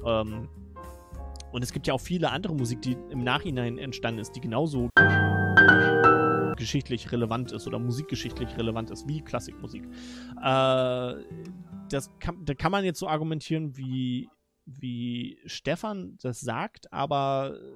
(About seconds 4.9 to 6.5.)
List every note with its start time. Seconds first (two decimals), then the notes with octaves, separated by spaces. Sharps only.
4.97 G2 D#3 F#3 A3 G6
5.57 G6
5.67 A#2 F#3 B3 D#4 G4 F#6
6.04 E6